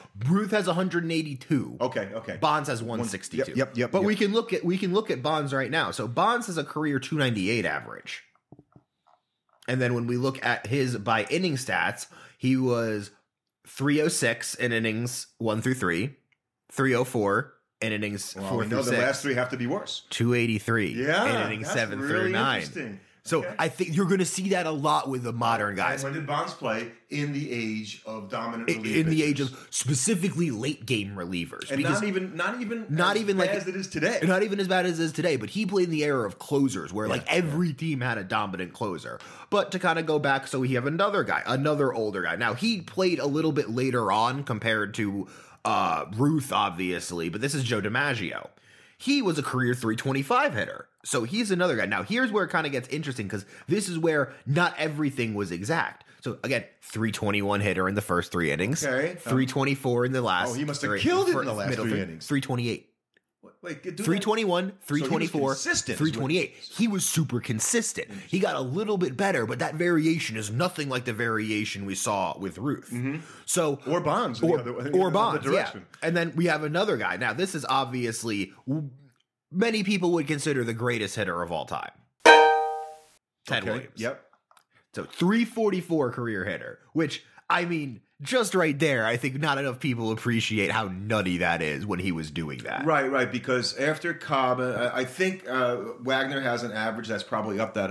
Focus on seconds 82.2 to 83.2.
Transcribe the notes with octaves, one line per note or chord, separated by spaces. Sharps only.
A#4 D#5 G5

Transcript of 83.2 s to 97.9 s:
Ted Okay. Williams. Yep. So 344 career hitter, which I mean, just right there, I think not enough people appreciate how nutty that is when he was doing that. Right, right. Because after Cobb, uh, I think uh, Wagner has an average that's probably up that